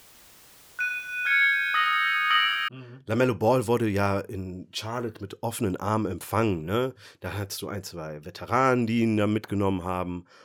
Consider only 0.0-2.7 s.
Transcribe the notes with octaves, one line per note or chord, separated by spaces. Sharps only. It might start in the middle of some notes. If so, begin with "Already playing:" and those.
F#6 D#7
F6 G6 G#6 C#7
D#6 E6 G6 A#6
D#6 E6 A#6 D7 F#7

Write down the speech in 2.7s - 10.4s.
Mhm. Lamello Ball wurde ja in Charlotte mit offenen Armen empfangen, ne? Da hattest du ein, zwei Veteranen, die ihn da mitgenommen haben.